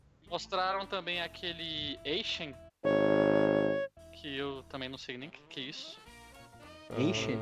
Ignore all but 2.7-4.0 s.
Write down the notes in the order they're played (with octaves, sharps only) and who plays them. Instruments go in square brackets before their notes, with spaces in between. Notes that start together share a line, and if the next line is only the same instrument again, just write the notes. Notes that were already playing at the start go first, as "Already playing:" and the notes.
[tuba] G#1 [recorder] C#5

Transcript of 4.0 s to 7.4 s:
que eu também não sei nem o que, que é isso. Ancient?